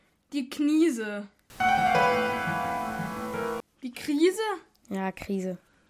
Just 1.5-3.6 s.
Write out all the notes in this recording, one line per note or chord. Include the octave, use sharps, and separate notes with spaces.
A2 F#5
G5
E3 F#5
F5
E3 B4
A2
A2
E3
E3
A2
E3
A2
E3 A#4